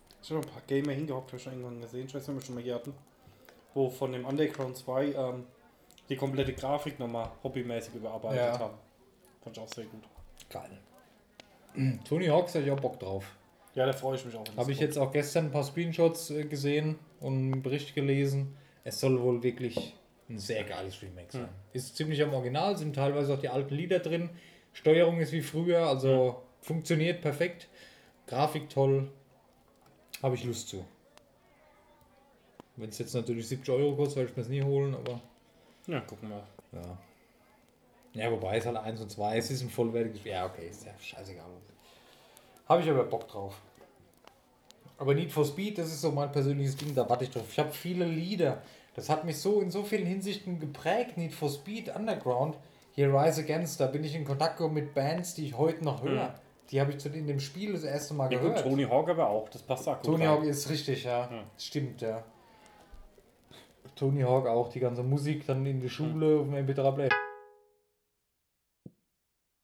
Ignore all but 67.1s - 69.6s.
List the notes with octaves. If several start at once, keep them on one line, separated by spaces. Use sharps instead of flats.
G#4 B4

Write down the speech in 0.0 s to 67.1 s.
Ich habe ein paar Gamer hingehockt, habe ich schon irgendwann gesehen, ich weiß nicht, ob wir schon mal hier hatten, wo von dem Underground 2 ähm, die komplette Grafik nochmal hobbymäßig überarbeitet Ja. haben. Fand ich auch sehr gut. Geil. Tony Hawks hätte ich auch Bock drauf. Ja, da freue ich mich auch. Habe ich jetzt auch gestern ein paar Screenshots äh, gesehen und einen Bericht gelesen. Es soll wohl wirklich ein sehr geiles Remake sein. Ist ziemlich am Original, sind teilweise auch die alten Lieder drin. Steuerung ist wie früher, also funktioniert perfekt. Grafik toll. Habe ich Lust zu. Wenn es jetzt natürlich 70 Euro kostet, werde ich mir es nie holen, aber Ja, gucken wir. ja. Ja, wobei es halt 1 und 2, es ist ein vollwertiges. Ja, okay, ist ja scheißegal. Habe ich aber Bock drauf. Aber Need for Speed, das ist so mein persönliches Ding, da warte ich drauf. Ich habe viele Lieder. Das hat mich so in so vielen Hinsichten geprägt. Need for Speed, Underground, hier Rise Against, da bin ich in Kontakt gekommen mit Bands, die ich heute noch höre. Die habe ich zu- in dem Spiel das erste Mal Ja, gut, gehört. Tony Hawk aber auch. Das passt auch gut. Tony. Hawk ist richtig, ja. Ja. Stimmt, ja. Tony Hawk auch, die ganze Musik dann in der Schule, auf dem MP3-Player.